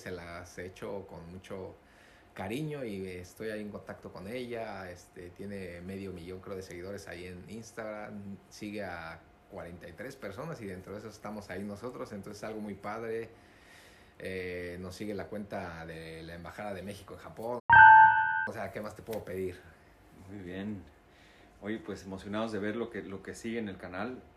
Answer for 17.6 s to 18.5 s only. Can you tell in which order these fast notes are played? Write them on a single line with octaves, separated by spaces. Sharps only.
A#5 G6 A5 F#6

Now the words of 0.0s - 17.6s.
se las he hecho con mucho cariño y estoy ahí en contacto con ella. Este, tiene medio millón, creo, de seguidores ahí en Instagram. Sigue a 43 personas y dentro de eso estamos ahí nosotros. Entonces es algo muy padre. Eh, nos sigue la cuenta de la Embajada de México en Japón.